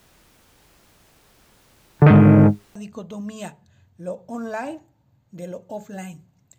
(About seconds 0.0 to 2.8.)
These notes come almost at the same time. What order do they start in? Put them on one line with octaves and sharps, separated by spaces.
D3 D#3 G#2